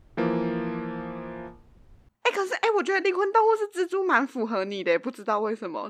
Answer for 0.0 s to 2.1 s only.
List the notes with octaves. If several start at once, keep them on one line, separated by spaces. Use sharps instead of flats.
E3 F3 A#3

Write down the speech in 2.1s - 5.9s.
哎、欸，可是哎、欸，我觉得灵魂动物是蜘蛛，蛮符合你的，不知道为什么。